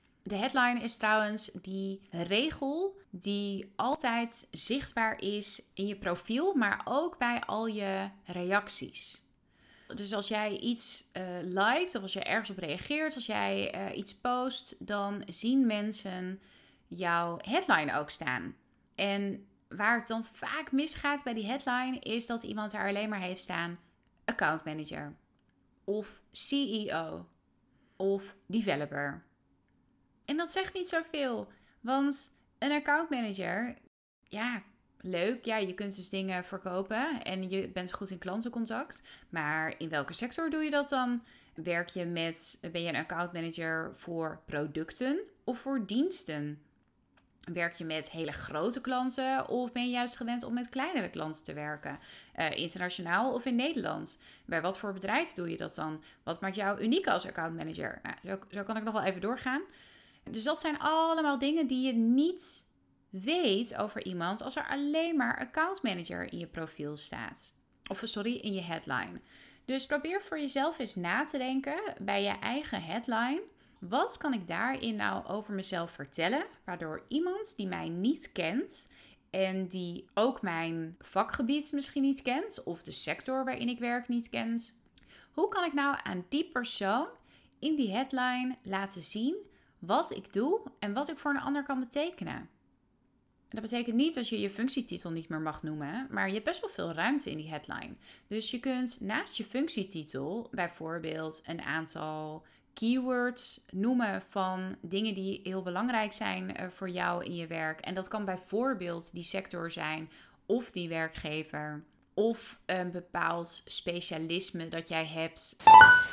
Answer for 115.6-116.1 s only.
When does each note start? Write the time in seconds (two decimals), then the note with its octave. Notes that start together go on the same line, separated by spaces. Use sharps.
115.67 A5
115.74 B5
115.81 F#6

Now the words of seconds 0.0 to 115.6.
De headline is trouwens die regel die altijd zichtbaar is in je profiel, maar ook bij al je reacties. Dus als jij iets uh, liked of als je ergens op reageert, als jij uh, iets post, dan zien mensen jouw headline ook staan. En waar het dan vaak misgaat bij die headline is dat iemand daar alleen maar heeft staan account manager of CEO of developer. En dat zegt niet zoveel, want een account manager, ja, leuk. Ja, je kunt dus dingen verkopen en je bent goed in klantencontact. Maar in welke sector doe je dat dan? Werk je met, ben je een account manager voor producten of voor diensten? Werk je met hele grote klanten of ben je juist gewend om met kleinere klanten te werken? Uh, internationaal of in Nederland? Bij wat voor bedrijf doe je dat dan? Wat maakt jou uniek als account manager? Nou, zo kan ik nog wel even doorgaan. Dus dat zijn allemaal dingen die je niet weet over iemand als er alleen maar account manager in je profiel staat. Of sorry, in je headline. Dus probeer voor jezelf eens na te denken bij je eigen headline. Wat kan ik daarin nou over mezelf vertellen, waardoor iemand die mij niet kent en die ook mijn vakgebied misschien niet kent of de sector waarin ik werk niet kent, hoe kan ik nou aan die persoon in die headline laten zien wat ik doe en wat ik voor een ander kan betekenen? Dat betekent niet dat je je functietitel niet meer mag noemen, maar je hebt best wel veel ruimte in die headline. Dus je kunt naast je functietitel bijvoorbeeld een aantal keywords noemen van dingen die heel belangrijk zijn eh, voor jou in je werk. En dat kan bijvoorbeeld die sector zijn of die werkgever of een bepaald specialisme dat jij hebt.